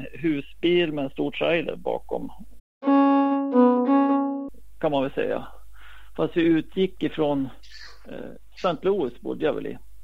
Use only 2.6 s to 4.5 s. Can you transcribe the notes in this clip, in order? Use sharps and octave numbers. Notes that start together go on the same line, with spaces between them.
C#4
B3
C#4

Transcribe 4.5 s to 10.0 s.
Kan man väl säga. Fast vi utgick ifrån eh, St. Louis bodde jag väl i.